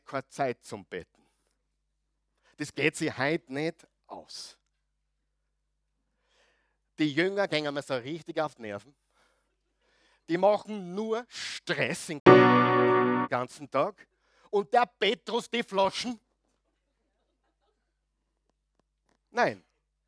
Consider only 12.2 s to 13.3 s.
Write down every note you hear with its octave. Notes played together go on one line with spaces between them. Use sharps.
B2 F#3 B3 D4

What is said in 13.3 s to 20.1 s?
ganzen Tag. Und der Petrus die Flaschen. Nein.